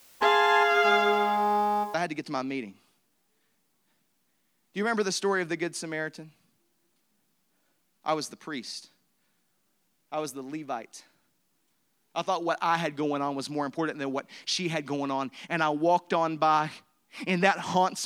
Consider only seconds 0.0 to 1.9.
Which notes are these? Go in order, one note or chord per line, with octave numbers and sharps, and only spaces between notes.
G#4 F5 G#5 A5 C6
G#3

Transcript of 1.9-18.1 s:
I had to get to my meeting. Do you remember the story of the Good Samaritan? I was the priest, I was the Levite. I thought what I had going on was more important than what she had going on. And I walked on by and that haunts